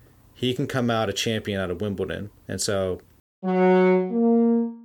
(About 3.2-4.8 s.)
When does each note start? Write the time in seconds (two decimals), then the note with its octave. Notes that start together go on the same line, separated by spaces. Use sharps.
3.44 F#3
4.10 A#3